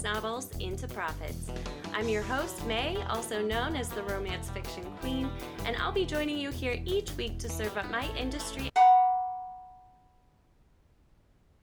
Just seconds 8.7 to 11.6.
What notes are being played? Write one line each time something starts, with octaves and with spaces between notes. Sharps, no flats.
F#5 A#5 B5 D6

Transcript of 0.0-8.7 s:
novels into profits. I'm your host, May, also known as the Romance Fiction Queen, and I'll be joining you here each week to serve up my industry